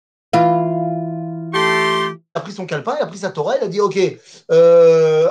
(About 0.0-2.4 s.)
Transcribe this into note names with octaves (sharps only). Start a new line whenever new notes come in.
E3 F4 F5
A3 G4 C6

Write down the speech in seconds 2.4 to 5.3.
a pris son calepin, il a pris sa Torah, il a dit Ok, euh,